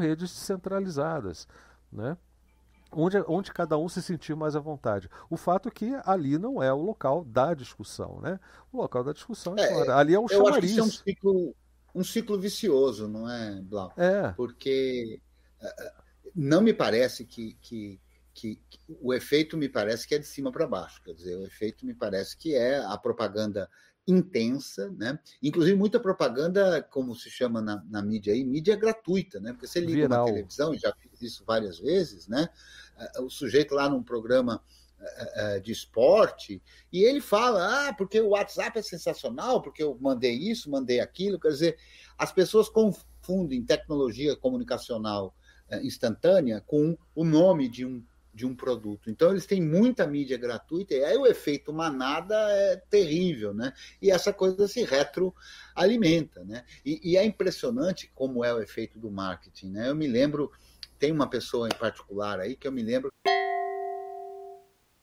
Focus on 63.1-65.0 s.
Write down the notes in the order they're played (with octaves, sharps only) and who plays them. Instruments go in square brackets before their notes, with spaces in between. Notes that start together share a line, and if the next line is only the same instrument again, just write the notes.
[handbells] G4 F5 F#5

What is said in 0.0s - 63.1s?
redes descentralizadas, né? Onde, onde cada um se sentir mais à vontade. O fato é que ali não é o local da discussão, né? O local da discussão é, é ali é um eu chamariz. Acho que é um ciclo, um ciclo vicioso, não é, Blau? É. Porque eh, eh, não me parece que, que que, que, o efeito me parece que é de cima para baixo, quer dizer, o efeito me parece que é a propaganda intensa, né? Inclusive muita propaganda, como se chama na, na mídia aí, mídia gratuita, né? Porque você liga Viral. uma televisão, e já fiz isso várias vezes, né? Eh, o sujeito lá num programa eh, eh, de esporte e ele fala, ah, porque o WhatsApp é sensacional, porque eu mandei isso, mandei aquilo, quer dizer, as pessoas confundem tecnologia comunicacional instantânea com o nome de um de um produto. Então eles têm muita mídia gratuita e aí o efeito manada é terrível, né? E essa coisa se retroalimenta, né? E, e, é impressionante como é o efeito do marketing, né? Eu me lembro tem uma pessoa em particular aí que eu me lembro